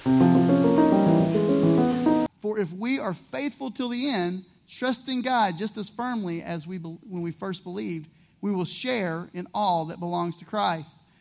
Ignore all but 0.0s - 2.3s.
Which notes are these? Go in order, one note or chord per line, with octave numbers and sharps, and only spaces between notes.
C3
F3
F3
C#4
A#3
D#4
G3
E3
E3
G#3
C#4
E3
B3
B3
D#4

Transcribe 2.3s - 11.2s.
For if we are faithful till the end, trusting God just as firmly as we when we first believed, we will share in all that belongs to Christ.